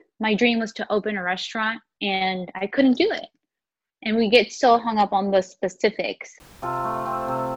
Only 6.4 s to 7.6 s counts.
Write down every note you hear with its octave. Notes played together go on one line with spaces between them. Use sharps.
C3 F4 A4
A3
C4
C3